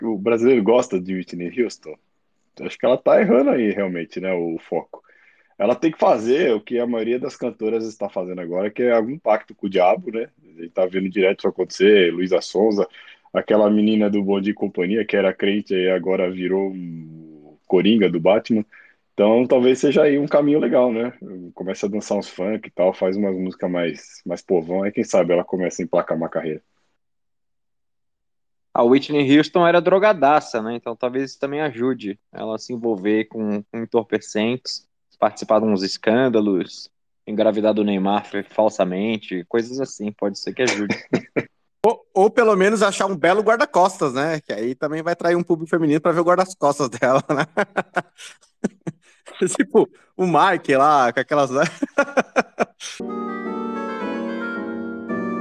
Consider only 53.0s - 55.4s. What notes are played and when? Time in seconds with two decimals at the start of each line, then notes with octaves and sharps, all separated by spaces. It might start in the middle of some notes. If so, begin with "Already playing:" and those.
Already playing: G3 A#3 D4 F#4
53.09 G#4
53.27 G4
53.45 G3 A#3 D4 F#4 A4
53.75 C#5
53.88 C5
53.99 G3 A#3 C#4 E4 B4
54.13 C#5
54.27 C5
54.40 A#4
54.55 G3 A#3 C#4 E4
55.09 A#2 F#3 B3 D#4 G4 D5